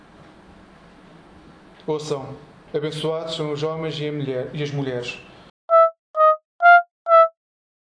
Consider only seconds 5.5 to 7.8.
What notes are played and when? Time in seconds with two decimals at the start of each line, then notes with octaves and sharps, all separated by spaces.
5.71 E5
6.17 D#5
6.63 F5
7.09 E5